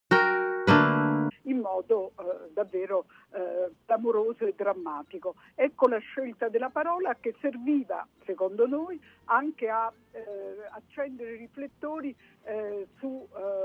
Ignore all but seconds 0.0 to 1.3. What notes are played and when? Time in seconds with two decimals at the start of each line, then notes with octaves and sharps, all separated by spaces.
0.11 F#4 A#4 G5
0.67 D3 A3 A#3 B4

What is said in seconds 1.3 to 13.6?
in modo eh, davvero eh, clamoroso e drammatico. Ecco la scelta della parola che serviva, secondo noi, anche a eh, accendere i riflettori eh, su eh,